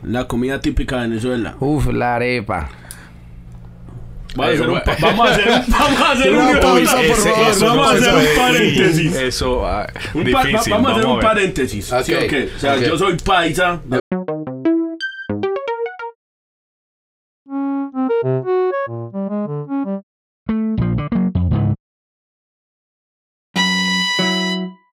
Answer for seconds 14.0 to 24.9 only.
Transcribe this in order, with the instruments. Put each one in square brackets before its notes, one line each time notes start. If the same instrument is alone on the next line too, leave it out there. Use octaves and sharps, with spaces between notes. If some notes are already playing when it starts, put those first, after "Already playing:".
[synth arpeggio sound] F#3
D#3
C3
E4
G6
G#2
G4
C#5
A#4
F#5
A#4
[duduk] C#4
C4
A#4
C3
F#4
C#5
A#2
G3
G#3
D3
C#4
G3
[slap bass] A3
A#1 F3
D3
F#3 A#3
F2
C#2 G#2 E3
[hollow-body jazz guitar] F#2 [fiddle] B5
[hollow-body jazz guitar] F#3 E4